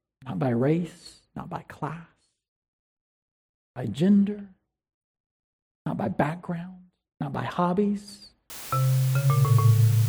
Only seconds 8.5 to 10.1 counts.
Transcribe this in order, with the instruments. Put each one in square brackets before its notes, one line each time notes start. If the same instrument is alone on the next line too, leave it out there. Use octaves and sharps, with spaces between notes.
[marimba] C3
C#3
A#2
A2
A2